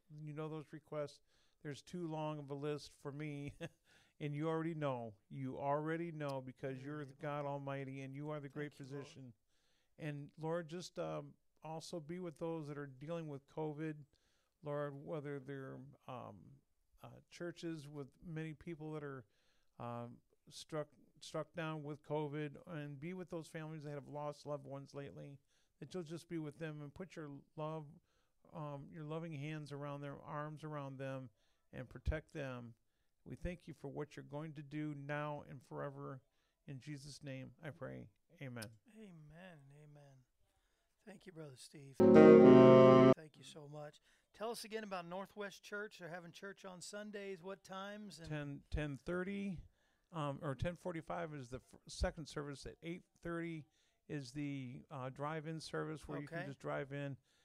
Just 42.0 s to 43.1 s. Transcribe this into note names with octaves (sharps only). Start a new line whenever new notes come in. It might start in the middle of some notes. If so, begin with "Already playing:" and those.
Already playing: A2 F#3 C4 F#4
D#3
C3